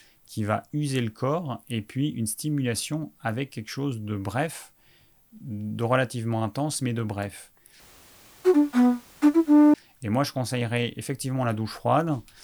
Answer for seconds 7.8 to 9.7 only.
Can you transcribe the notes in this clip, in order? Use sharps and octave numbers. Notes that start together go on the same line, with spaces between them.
F#4
D4
B3
D4
E4
D4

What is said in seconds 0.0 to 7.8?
qui va user le corps, et puis une stimulation avec quelque chose de bref, de relativement intense, mais de bref.